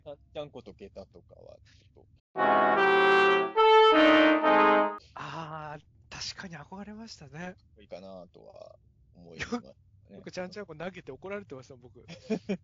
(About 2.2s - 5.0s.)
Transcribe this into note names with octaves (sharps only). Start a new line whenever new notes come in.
G#2 C3 E3 G#3 C#4 F#4
A2 C3 F#3 E4 G4
A4
A#2 A3 D4 D#4
G#3 A3 C4 D#4 G#4 A4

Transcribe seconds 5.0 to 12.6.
あー、確かに憧れましたね。といいかなとは思います、ね。僕、ちゃんちゃんこ投げて怒られてました、僕。